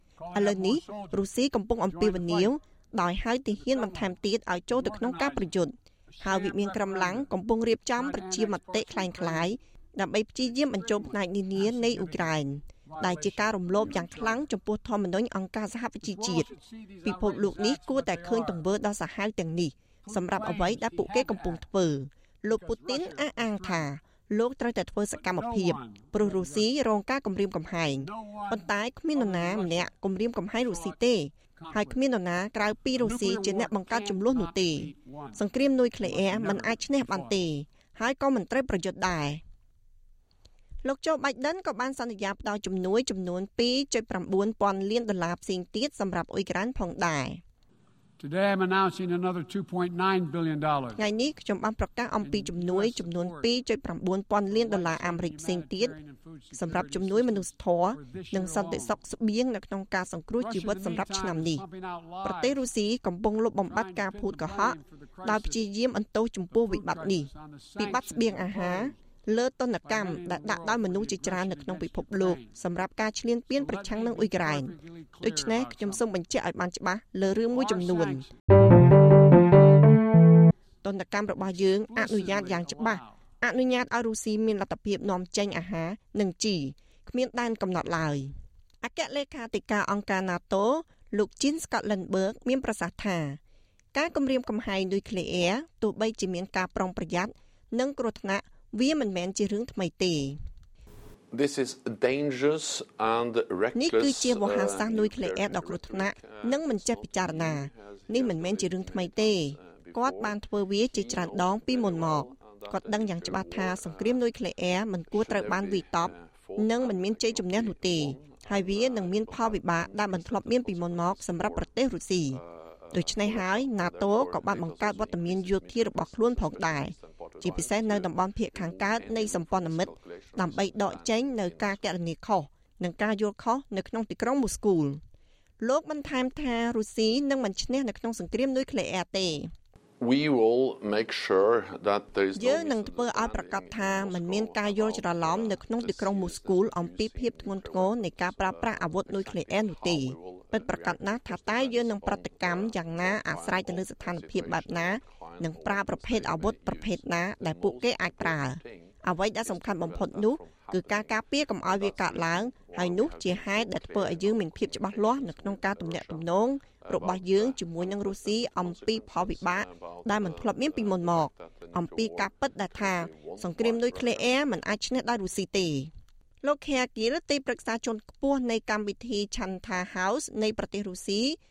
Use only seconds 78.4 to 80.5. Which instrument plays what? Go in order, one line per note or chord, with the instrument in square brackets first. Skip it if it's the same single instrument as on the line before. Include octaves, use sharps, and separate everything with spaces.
[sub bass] G2 [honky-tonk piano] G3
[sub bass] A2
[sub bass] A#2 [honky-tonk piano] F3
[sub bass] C3
[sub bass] D3 [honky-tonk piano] G3
[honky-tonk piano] G3
F3
[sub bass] D3 [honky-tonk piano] G3
[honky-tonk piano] A3
[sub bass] E3